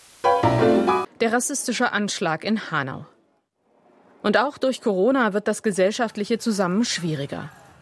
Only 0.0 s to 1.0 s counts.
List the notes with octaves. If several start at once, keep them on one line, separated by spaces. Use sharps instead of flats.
B4 C#5 F5 G5 B5
B1 E4 D5 A#5
G#2 A3 C4 F4 A4 D5
G3
F#4 G#5 B5 D6 D#6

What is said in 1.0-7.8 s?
der rassistische Anschlag in Hanau. Und auch durch Corona wird das gesellschaftliche Zusammen schwieriger.